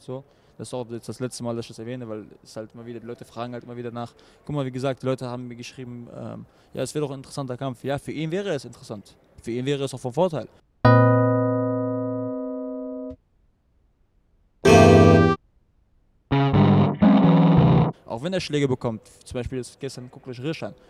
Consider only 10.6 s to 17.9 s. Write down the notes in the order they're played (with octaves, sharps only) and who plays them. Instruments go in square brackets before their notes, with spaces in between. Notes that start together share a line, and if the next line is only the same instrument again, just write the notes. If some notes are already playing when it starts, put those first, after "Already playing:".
[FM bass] A#2 [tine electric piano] C4 B4 D#5
[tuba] E2 [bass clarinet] G2 [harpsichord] C3 A3 A#3 [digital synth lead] G4
[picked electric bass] C#3
G#2 D3 G3
F#3 G#3 C4 C#4
E3 F#3 C#4
D2 G2 C3 E3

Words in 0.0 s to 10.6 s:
So. Das ist auch jetzt das letzte Mal, dass ich das erwähne, weil es halt immer wieder, die Leute fragen halt immer wieder nach. Guck mal, wie gesagt, die Leute haben mir geschrieben, ähm, ja, es wäre doch ein interessanter Kampf. Ja, für ihn wäre es interessant. Für ihn wäre es auch von Vorteil.